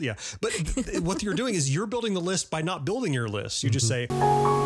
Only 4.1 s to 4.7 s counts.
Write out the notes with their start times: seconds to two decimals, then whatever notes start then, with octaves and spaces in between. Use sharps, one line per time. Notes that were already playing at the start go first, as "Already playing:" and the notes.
Already playing: C#3 A#3 F#4 F#5
4.21 G#4 G#5
4.45 C#6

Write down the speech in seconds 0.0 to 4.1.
Yeah, but th- what you're doing is you're building the list by not building your list. You just mm-hmm.